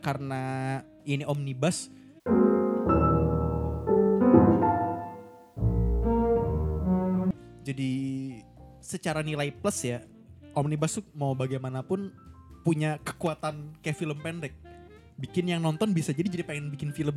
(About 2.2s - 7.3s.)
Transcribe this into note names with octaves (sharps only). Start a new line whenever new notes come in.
F#3 G#3 A#3 C4 C5
D#1 E2 C#5 E6
G3 A4
B3 C4
F2 G#2
B4 F5 A5
A#1
A#3
D#2
F#3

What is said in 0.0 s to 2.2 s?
karena ini omnibus